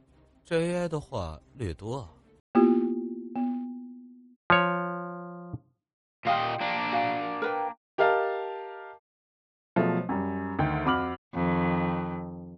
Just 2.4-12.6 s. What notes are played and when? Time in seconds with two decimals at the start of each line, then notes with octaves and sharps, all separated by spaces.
2.55 A#3 B3 E4 F4 G4
3.36 B3
4.50 F3 C#5
6.27 A#2 F4 G4 D#5 F5
6.61 A#3 D4
6.92 F#4 F5 G#5
7.42 A#4 B4 G5
7.98 G4 A#4 D#5 F5 A5
9.76 B2 F3 F#3 A3 G#4 A4
10.09 F#2 G3
10.59 D2 D#3 G5
10.85 F2 F#4 B5 D6 F6 F#7
11.34 F2 D#3